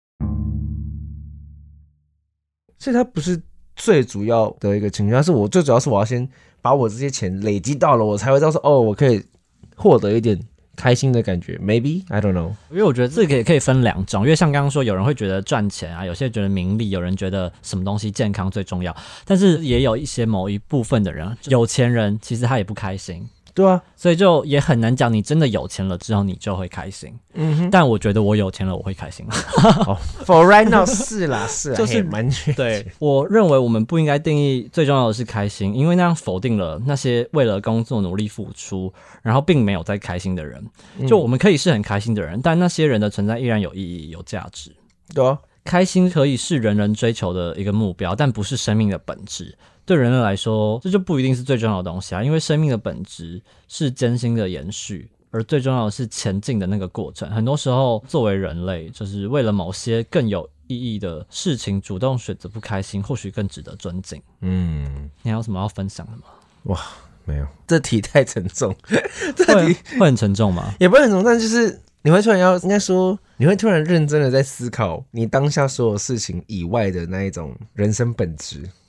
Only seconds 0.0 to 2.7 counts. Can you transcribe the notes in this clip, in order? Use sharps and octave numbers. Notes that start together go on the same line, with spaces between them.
D2 G#2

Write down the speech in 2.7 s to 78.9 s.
所以它不是最主要的一个情绪，它是我最主要是我要先把我这些钱累积到了，我才会知道说哦，我可以获得一点开心的感觉。Maybe I don't know。因为我觉得这个也可以分两种，因为像刚刚说，有人会觉得赚钱啊，有些人觉得名利，有人觉得什么东西健康最重要，但是也有一些某一部分的人，有钱人其实他也不开心，对啊，所以就也很难讲，你真的有钱了之后你就会开心。嗯哼但我觉得我有钱了，我会开心。，For right now 是啦是啦，就是嘿蛮确对，我认为我们不应该定义最重要的是开心，因为那样否定了那些为了工作努力付出，然后并没有在开心的人。就我们可以是很开心的人，但那些人的存在依然有意义、有价值。对啊。开心可以是人人追求的一个目标，但不是生命的本质。对人类来说，这就不一定是最重要的东西啊，因为生命的本质是艰辛的延续，而最重要的是前进的那个过程。很多时候，作为人类，就是为了某些更有意义的事情，主动选择不开心，或许更值得尊敬。嗯，你还有什么要分享的吗？哇没有，这题太沉重，这会题会很沉重吗？也不会很沉重，但就是你会突然要，应该说你会突然认真的在思考你当下所有事情以外的那一种人生本质，